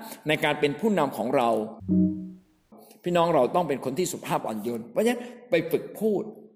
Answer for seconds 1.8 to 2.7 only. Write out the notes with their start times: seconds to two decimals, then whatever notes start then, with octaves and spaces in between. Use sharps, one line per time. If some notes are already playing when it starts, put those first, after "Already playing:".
Already playing: F#2
1.89 F#3 D#4